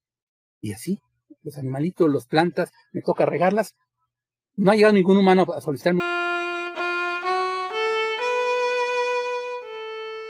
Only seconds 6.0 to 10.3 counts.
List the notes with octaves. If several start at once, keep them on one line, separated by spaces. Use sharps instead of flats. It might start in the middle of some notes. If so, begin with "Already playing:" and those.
Already playing: F4
F4
F#4
A4
B4
A4